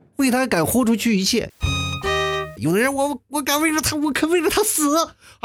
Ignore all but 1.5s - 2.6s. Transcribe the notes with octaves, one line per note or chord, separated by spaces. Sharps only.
F2 C#3 D#6
D#2 G4 D#5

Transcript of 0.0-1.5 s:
为他敢豁出去一切。